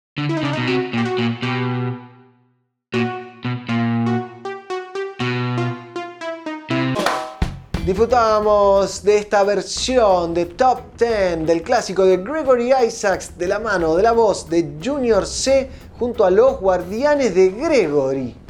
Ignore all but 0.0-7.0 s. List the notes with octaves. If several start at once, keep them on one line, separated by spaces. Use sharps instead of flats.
D3
E4
D#4
C#3 D4
D#4
B2
C3 F#4
A#2
G4
F#4
A#2
B2 G4
A#2 F#4
B2
A#2 F4
F#4
G4
F#4
G4
B2 F#4
F4
F4
E4
D#4
C3 E4